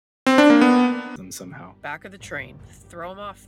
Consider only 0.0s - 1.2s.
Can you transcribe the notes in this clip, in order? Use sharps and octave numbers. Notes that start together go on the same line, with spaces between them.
C4
D4
A#3
B3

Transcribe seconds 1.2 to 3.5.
them somehow. Back of the train. Throw them off